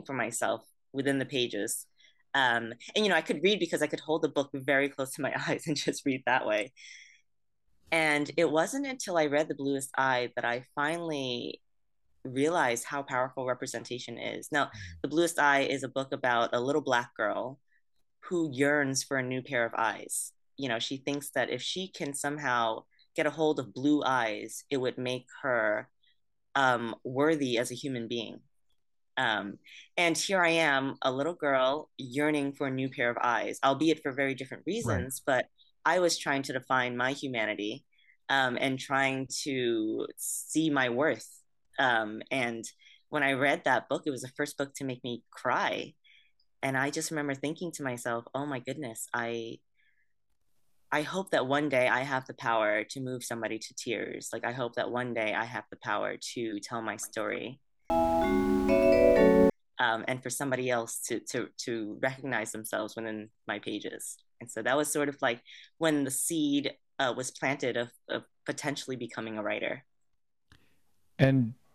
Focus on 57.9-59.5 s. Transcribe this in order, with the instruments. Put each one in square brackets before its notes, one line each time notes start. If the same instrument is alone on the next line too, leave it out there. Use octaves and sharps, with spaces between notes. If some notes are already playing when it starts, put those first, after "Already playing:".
Already playing: [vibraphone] B3 E4 E5 G#5
G#3 C#4 F#4
B3 D4 F#4 C#5 E5
E5
B4 D5
F#3 A3 C#4 F#4 A4 C#5